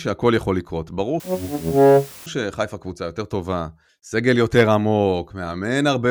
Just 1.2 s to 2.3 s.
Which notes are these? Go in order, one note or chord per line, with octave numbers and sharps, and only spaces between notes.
F#3
F#2
D3
E2
C#3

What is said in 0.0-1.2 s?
שהכל יכול לקרות. ברור